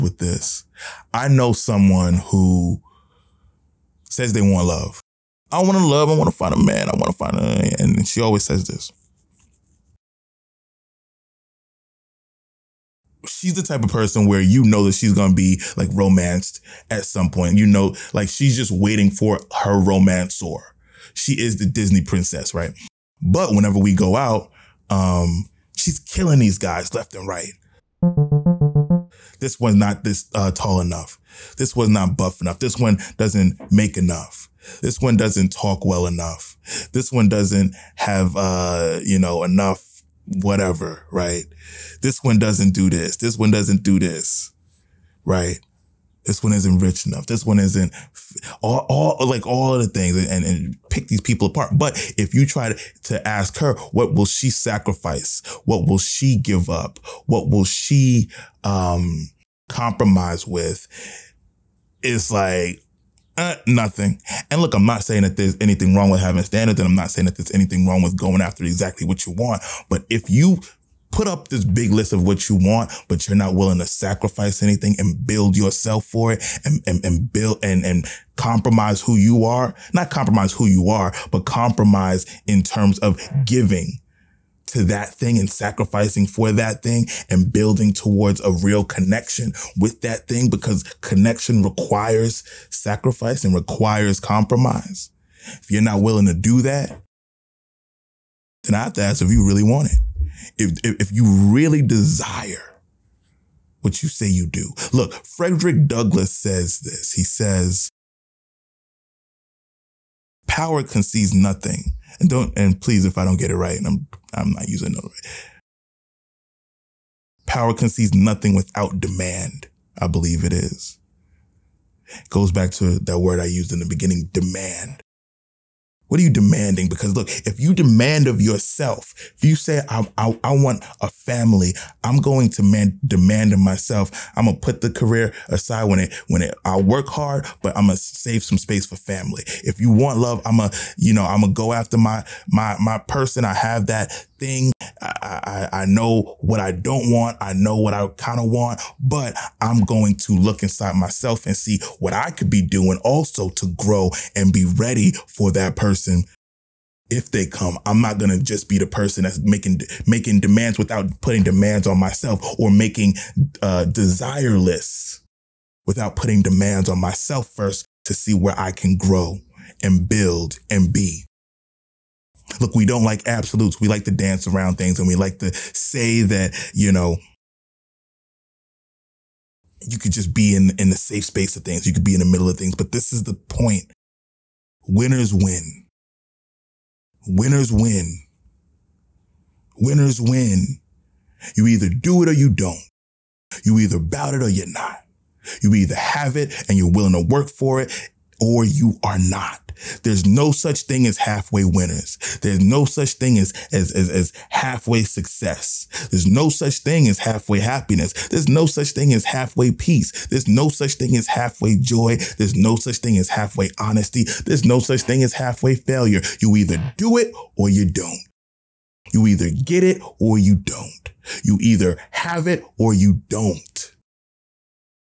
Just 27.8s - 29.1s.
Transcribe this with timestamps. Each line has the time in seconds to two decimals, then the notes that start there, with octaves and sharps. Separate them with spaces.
28.02 F3
28.17 D3
28.32 D3
28.46 F3
28.61 D3
28.75 D3
28.90 F3